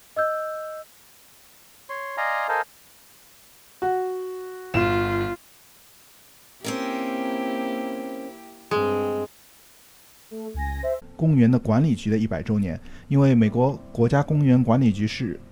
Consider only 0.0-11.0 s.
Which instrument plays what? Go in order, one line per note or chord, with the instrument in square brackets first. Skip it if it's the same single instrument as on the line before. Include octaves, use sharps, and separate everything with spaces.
[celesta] D#5 E6 G6
[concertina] C#5 C6
D5 D#5 F5 G#5 A#5 C6
A4 A#4 C5 D#5 F5 G#5
[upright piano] F#4
[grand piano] G1 E7 [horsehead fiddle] F4
[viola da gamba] A#3 E4 G4 [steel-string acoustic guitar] C4 C#4 A#4
[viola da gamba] G2 C4 [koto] G#3
[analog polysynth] A3
C#2 G#5 A#6
C5 E5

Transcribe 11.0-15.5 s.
公园的管理局的一百周年。因为美国国家公园管理局是